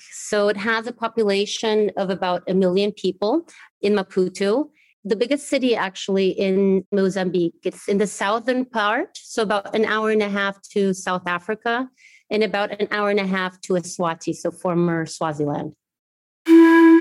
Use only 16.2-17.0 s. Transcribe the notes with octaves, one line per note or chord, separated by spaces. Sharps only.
E4